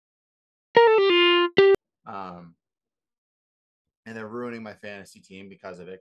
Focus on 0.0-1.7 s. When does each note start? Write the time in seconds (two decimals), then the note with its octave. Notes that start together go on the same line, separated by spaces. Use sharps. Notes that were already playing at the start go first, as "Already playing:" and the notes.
0.77 A#4
0.87 A4
0.98 G4
1.10 F4
1.58 G4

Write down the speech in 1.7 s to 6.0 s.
um, and they're ruining my fantasy team because of it.